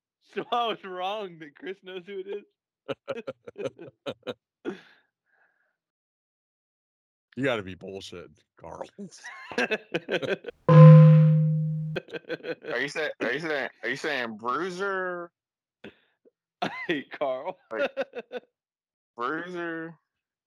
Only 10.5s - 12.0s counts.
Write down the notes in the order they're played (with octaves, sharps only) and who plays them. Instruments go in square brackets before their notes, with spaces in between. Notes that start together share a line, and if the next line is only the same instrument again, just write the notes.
[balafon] D#3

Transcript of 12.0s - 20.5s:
you saying? Are you saying? Are you saying Bruiser? hey, Carl. Bruiser?